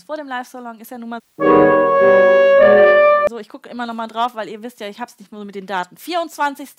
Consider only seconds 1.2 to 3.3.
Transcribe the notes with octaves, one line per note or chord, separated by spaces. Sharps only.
G#2 D#3 G3 B3 C#5
C#5
B2 G3 B3
B2 G#3 B3 D5